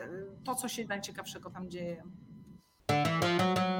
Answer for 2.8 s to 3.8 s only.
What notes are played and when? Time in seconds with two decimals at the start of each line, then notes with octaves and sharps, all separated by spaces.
2.89 D3
3.05 E3
3.22 F3
3.39 F#3
3.56 F#3